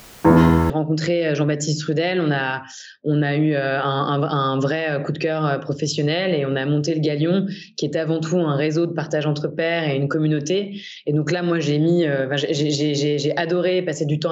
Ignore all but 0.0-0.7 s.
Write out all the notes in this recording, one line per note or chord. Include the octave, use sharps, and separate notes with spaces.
E2